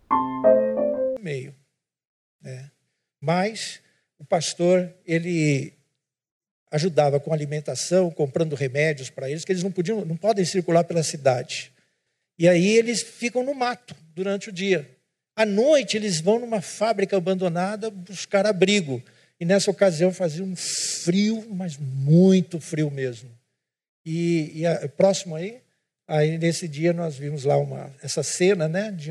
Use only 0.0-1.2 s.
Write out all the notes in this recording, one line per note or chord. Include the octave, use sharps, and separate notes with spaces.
C3 A5 C6
A3 C5 D#5
C4 D5
C5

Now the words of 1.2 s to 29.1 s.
meio. Né? Mas o pastor, ele ajudava com alimentação, comprando remédios para eles, que eles não podiam, não podem circular pela cidade. E aí eles ficam no mato durante o dia. À noite eles vão numa fábrica abandonada buscar abrigo. E nessa ocasião fazia um frio, mas muito frio mesmo. E, e a, próximo aí, aí nesse dia nós vimos lá uma, essa cena né, de